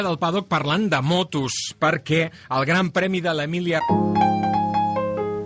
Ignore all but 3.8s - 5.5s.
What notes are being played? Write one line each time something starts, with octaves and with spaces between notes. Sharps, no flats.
A#5
G#2 F3 G#3 G#5
G#5
G5
G5
G#5
G#5
C5
G#4